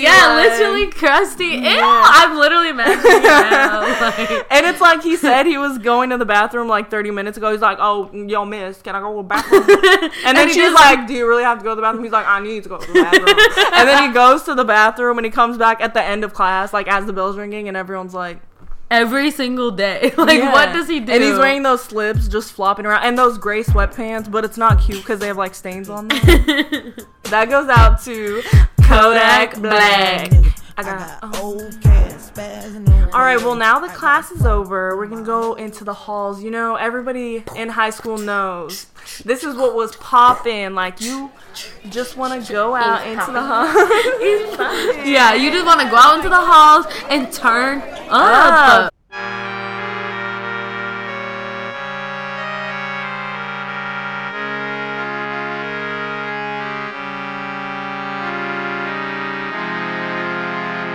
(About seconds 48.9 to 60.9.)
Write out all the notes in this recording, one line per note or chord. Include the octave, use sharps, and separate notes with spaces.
A#2 G3 G#5
G5
G#4
A#4
A#4
C#5
C#3 G3
D#5
C#5
C5
A#4
A#4
C#3 G#3
F4
F4
A#4
G#4
G4
C#3 G3
F4
D#4
C3 F3 G#3
F4